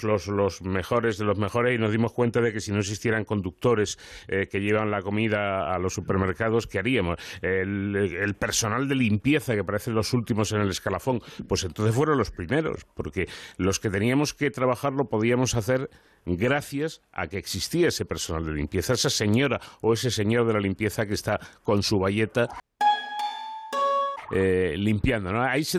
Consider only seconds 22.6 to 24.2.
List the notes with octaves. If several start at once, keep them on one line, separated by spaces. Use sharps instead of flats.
G#5
A5
C#5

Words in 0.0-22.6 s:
los, los mejores de los mejores y nos dimos cuenta de que si no existieran conductores eh, que llevan la comida a los supermercados, ¿qué haríamos? El, el personal de limpieza, que parecen los últimos en el escalafón, pues entonces fueron los primeros, porque los que teníamos que trabajar lo podíamos hacer gracias a que existía ese personal de limpieza, esa señora o ese señor de la limpieza que está con su bayeta